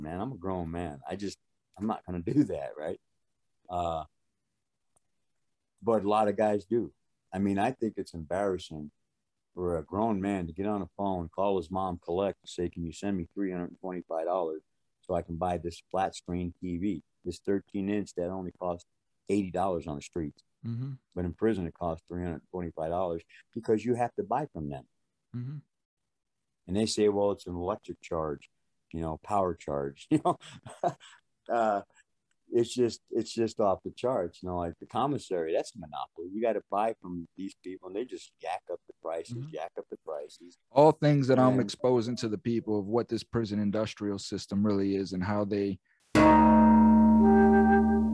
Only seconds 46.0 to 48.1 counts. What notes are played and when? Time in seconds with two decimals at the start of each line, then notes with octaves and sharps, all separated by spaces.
46.15 D2 D#4
47.19 G4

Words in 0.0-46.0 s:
man. I'm a grown man. I just I'm not gonna do that, right? Uh, but a lot of guys do. I mean, I think it's embarrassing for a grown man to get on a phone, call his mom, collect, and say, "Can you send me three hundred and twenty-five dollars so I can buy this flat screen TV, this 13 inch that only costs eighty dollars on the streets." Mhm. but in prison it costs three hundred twenty-five dollars because you have to buy from them. Mhm. And they say, well, it's an electric charge, you know, power charge, you know. uh, it's just it's just off the charts, you know. Like the commissary, that's a monopoly. You got to buy from these people, and they just jack up the prices, Mhm. jack up the prices. All things that I'm exposing to the people of what this prison industrial system really is and how they